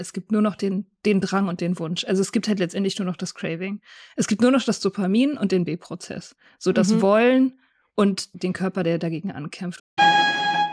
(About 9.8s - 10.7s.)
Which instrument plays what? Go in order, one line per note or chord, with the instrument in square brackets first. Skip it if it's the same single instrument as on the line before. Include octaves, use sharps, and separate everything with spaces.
[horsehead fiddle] G#5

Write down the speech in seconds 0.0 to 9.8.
Es gibt nur noch den, den Drang und den Wunsch. Also es gibt halt letztendlich nur noch das Craving. Es gibt nur noch das Dopamin und den B-Prozess. So das mhm. Wollen und den Körper, der dagegen ankämpft.